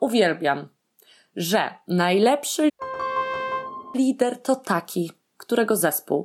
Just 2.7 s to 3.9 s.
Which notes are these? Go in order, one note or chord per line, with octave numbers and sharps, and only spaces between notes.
C5 C6
C6
C#6
C6
C6
C6